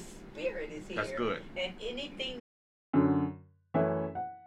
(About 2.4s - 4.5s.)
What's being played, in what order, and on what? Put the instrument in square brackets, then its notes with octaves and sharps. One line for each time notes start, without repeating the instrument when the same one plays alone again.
[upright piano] F#2 D3 F#3
F#2 E3 A3 C#4 E4 E5
F#5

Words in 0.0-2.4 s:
spirit is here. That's good. And anything